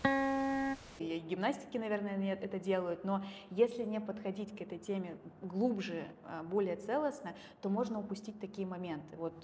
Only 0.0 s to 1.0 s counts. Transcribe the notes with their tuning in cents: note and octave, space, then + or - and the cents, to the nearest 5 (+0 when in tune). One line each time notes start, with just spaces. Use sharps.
C#4 -40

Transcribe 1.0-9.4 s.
и гимнастики, наверное, они это делают, но если не подходить к этой теме глубже, а, более целостно, то можно упустить такие моменты. Вот